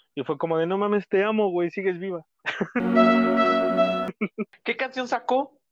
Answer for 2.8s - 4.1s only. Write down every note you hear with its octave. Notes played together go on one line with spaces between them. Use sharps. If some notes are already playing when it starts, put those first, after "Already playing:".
Already playing: F#3 A#3 C#4
E5
E5
F#3 B3 E5